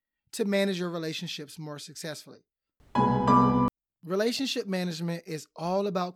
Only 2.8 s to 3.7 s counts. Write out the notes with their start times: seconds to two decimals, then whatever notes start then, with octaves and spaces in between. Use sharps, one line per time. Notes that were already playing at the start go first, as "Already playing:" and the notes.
2.95 C2 B2 G#3 B3 G#5 B5
3.27 C2 B2 G#3 B3 B5 D6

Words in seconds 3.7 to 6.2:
Relationship management is all about